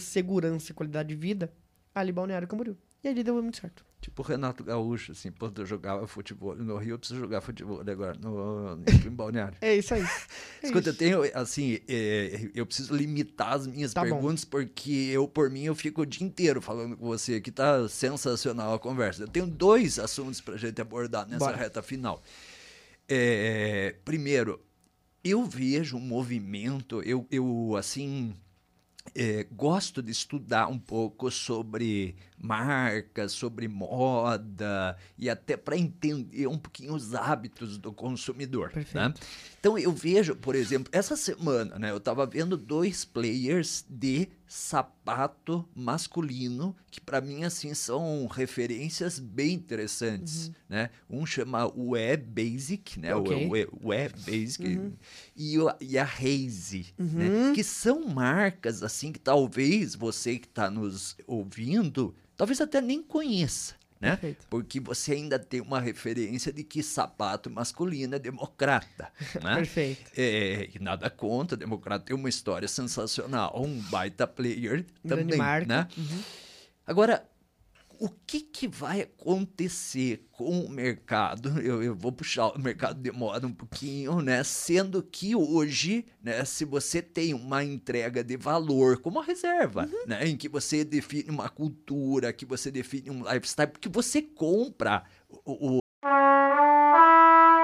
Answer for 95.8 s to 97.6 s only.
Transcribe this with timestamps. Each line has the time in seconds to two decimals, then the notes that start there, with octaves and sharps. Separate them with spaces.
96.04 C#4
96.49 D4
96.93 E4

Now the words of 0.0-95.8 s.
segurança e qualidade de vida, ali Balneário Camboriú. E ali deu muito certo. Tipo o Renato Gaúcho, assim, pô, eu jogava futebol no Rio, eu preciso jogar futebol agora no, no, em Balneário. É isso aí. É Escuta, eu isso. tenho, assim, é, eu preciso limitar as minhas Tá bom. perguntas, porque eu, por mim, eu fico o dia inteiro falando com você, que tá sensacional a conversa. Eu tenho dois assuntos pra gente abordar nessa Bora. reta final. É, primeiro, eu vejo um movimento, eu, eu assim, é, gosto de estudar um pouco sobre marcas, sobre moda e até para entender um pouquinho os hábitos do consumidor. né? Perfeito. Então eu vejo, por exemplo, essa semana, né, eu estava vendo dois players de sapato masculino que para mim assim são referências bem interessantes, né? Um chama o E Basic, né? Ok. O, o, o E Basic e, o, e a Haze, né? Que são marcas assim que talvez você que está nos ouvindo, talvez até nem conheça. Né? Perfeito. Porque você ainda tem uma referência de que sapato masculino é democrata. Né? Perfeito. É, e nada contra, democrata tem uma história sensacional, um baita player Grande também. marca. Né? Agora, o que, que vai acontecer com o mercado? Eu, eu vou puxar o mercado de moda um pouquinho, né? Sendo que hoje, né, se você tem uma entrega de valor como a reserva, né? Em que você define uma cultura, que você define um lifestyle, porque você compra. O,